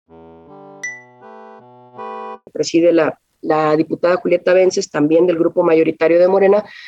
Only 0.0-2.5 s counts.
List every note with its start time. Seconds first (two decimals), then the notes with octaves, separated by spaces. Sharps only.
0.09 E2
0.45 D3 G3
0.83 B2 B6
1.21 A3 G4 B4
1.59 B2
1.96 A3 G4 B4